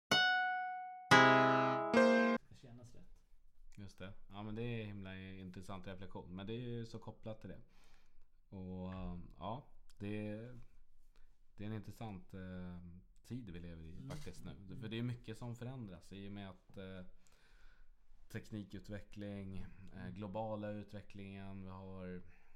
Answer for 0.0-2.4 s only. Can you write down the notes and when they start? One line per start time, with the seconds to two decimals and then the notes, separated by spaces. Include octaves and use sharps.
0.11 F#5
1.11 C3 G#3 E4
1.94 A#3 C5